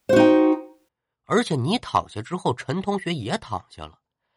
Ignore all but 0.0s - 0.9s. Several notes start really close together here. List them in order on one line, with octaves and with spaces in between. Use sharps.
C5 F#4 D#4 G5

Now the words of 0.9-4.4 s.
而且你躺下之后，陈同学也躺下了，